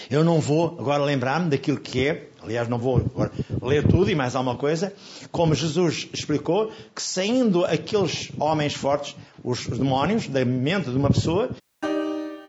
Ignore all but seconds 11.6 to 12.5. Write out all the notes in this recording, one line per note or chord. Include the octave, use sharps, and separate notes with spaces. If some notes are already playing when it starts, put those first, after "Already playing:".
D#4 G4 D5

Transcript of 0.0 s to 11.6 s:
Eu não vou agora lembrar-me daquilo que é, aliás, não vou ler tudo e mais alguma coisa, como Jesus explicou que saindo aqueles homens fortes, os demónios, da mente de uma pessoa,